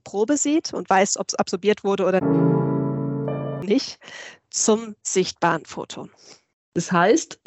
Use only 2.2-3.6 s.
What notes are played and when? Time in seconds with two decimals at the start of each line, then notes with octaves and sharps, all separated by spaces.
2.21 C#3 E3 G3 A#3 C#4 A4
2.57 A#4
2.92 A4
3.28 D5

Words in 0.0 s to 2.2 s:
Probe sieht und weiß, ob es absorbiert wurde oder